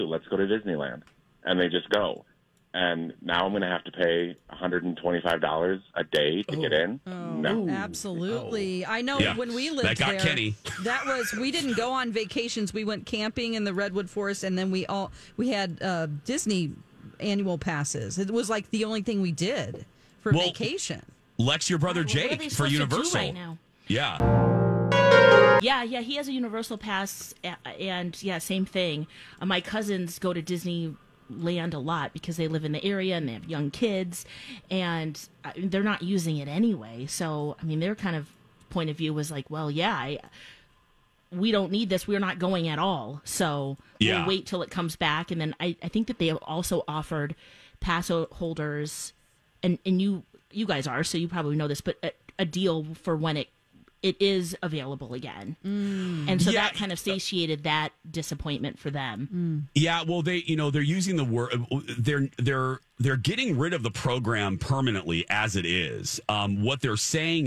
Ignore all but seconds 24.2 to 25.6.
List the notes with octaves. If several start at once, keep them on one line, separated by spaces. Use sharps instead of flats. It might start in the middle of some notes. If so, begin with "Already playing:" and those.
Already playing: C2 A#2 F3
B4 C#5
A#4 C5
G#4 A#4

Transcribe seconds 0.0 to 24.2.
do? Let's go to Disneyland. And they just go. And now I'm going to have to pay $125 a day to get in? no. Absolutely. I know Yeah. when we lived That got there. Kenny. That was we didn't go on vacations. We went camping in the redwood forest, and then we all we had uh, Disney annual passes. It was like the only thing we did for Well, vacation. Lex, your brother What are Jake they for supposed to do Universal. right now? Yeah.